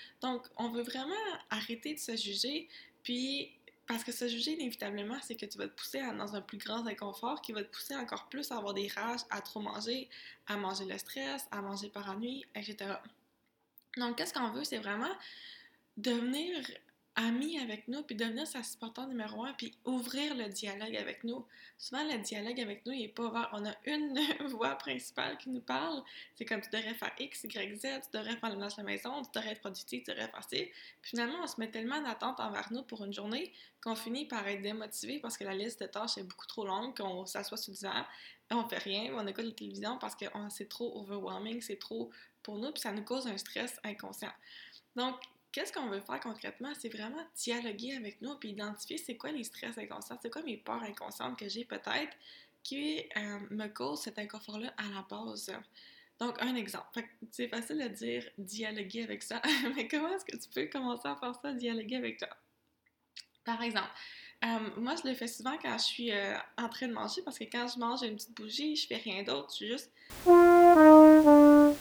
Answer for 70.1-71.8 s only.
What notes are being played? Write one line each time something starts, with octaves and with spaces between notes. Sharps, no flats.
F4
D#4
D4